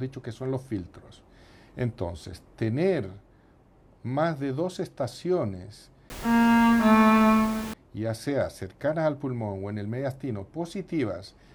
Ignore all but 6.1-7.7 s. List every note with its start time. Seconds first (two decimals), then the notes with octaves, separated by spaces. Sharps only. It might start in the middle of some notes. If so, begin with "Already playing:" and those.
6.25 A#3
6.82 A3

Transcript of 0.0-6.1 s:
dicho que son los filtros. Entonces, tener más de dos estaciones,